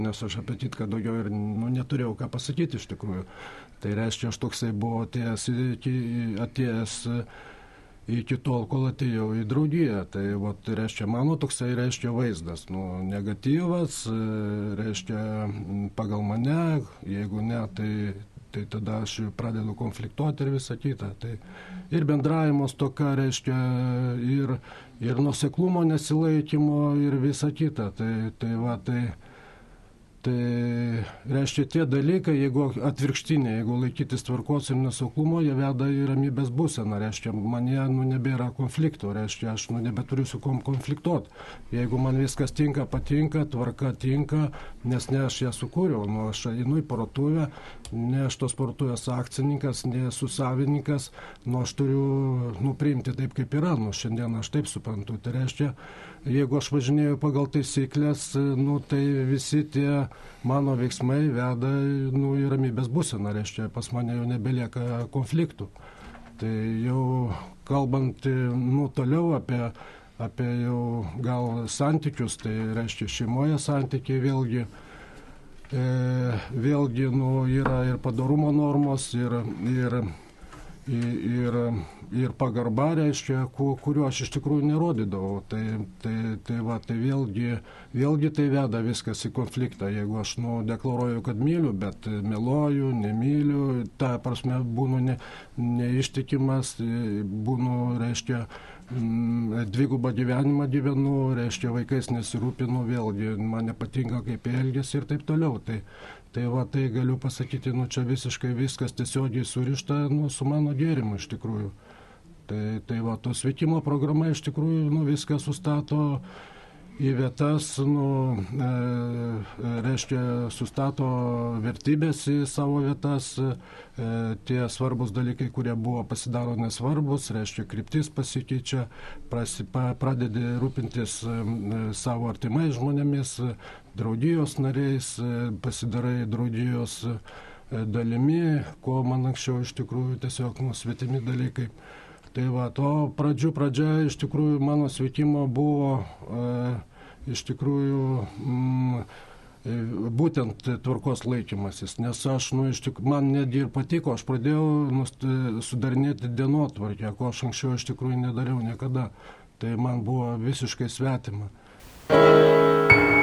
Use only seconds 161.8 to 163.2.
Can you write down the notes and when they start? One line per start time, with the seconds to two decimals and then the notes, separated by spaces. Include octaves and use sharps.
162.10 D#3 G#3 C#4 E4
162.90 C#7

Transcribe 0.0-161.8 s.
nes aš apie kitką daugiau ir nu, neturėjau ką pasakyti iš tikrųjų. Tai reiškia, aš toksai buvau atėjęs, atėjęs iki tol, kol atėjau į draugiją. Tai, vat, reiškia, mano toksai reiškia vaizdas, nu, negatyvas, reiškia, pagal mane, jeigu ne, tai, tai tada aš pradedu konfliktuoti ir visą kitą. Tai ir bendravimo stoka reiškia, ir, ir nuseklumo nesilaikymo ir visą kitą. Tai, tai, va, tai, Tai reiškia tie dalykai, jeigu atvirkštinė, jeigu laikytis tvarkos ir nesaukumo, jie veda į ramybės būseną, reiškia, man jie nu, nebėra konflikto, reiškia, aš nu, nebeturiu su kom konfliktuoti. Jeigu man viskas tinka, patinka, tvarka tinka, nes ne aš ją sukūriau, nu, aš einu į parduotuvę, ne aš tos parduotuvės akcininkas, ne esu savininkas, nu, aš turiu nu, priimti taip, kaip yra, nu, šiandien aš taip suprantu. Tai reiškia, jeigu aš važinėjau pagal taisyklės, nu, tai visi tie mano veiksmai veda nu, į ramybės būseną, reiškia, pas mane jau nebelieka konfliktų. Tai jau kalbant nu, toliau apie, apie jau gal santykius, tai reiškia šeimoje santykiai vėlgi, e, vėlgi nu, yra ir padarumo normos, ir, ir ir, ir pagarba, reiškia, kuriuo aš iš tikrųjų nerodydavau. Tai, tai, tai, va, tai vėlgi, vėlgi tai veda viskas į konfliktą. Jeigu aš nu, deklaruoju, kad myliu, bet meluoju, nemyliu, ta prasme būnu ne, neištikimas, būnu, reiškia, mm, dvigubą gyvenimą gyvenu, reiškia, vaikais nesirūpinu, vėlgi man nepatinka kaip elgesi ir taip toliau. Tai, Tai va, tai galiu pasakyti, nu čia visiškai viskas tiesiogiai surišta nu, su mano gėrimu iš tikrųjų. Tai, tai va, to sveikimo programa iš tikrųjų nu, viską sustato į vietas, nu, e, e, reiškia, sustato vertybės į savo vietas, e, tie svarbus dalykai, kurie buvo pasidaro nesvarbus, reiškia, kryptis pasikeičia, prasi, pa, pradedi rūpintis e, savo artimais žmonėmis, draudijos nariais, e, pasidarai draudijos e, dalimi, ko man anksčiau iš tikrųjų tiesiog nusvetimi dalykai. Tai va, to pradžių pradžia iš tikrųjų mano sveikimo buvo e, iš tikrųjų mm, e, būtent tvarkos laikymasis, nes aš, nu, iš tikrųjų, man netgi ir patiko, aš pradėjau nust, sudarinėti dienotvarkę, ko aš anksčiau iš tikrųjų nedariau niekada. Tai man buvo visiškai svetima.